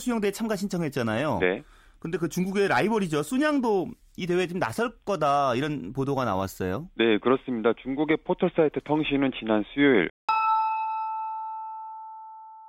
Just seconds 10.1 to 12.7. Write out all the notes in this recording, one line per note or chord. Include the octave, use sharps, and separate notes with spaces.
A5 E6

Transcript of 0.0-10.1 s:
수영대에 참가 신청했잖아요. 네. 근데 그 중국의 라이벌이죠. 순양도 이 대회에 좀 나설 거다 이런 보도가 나왔어요. 네, 그렇습니다. 중국의 포털 사이트 텅신은 지난 수요일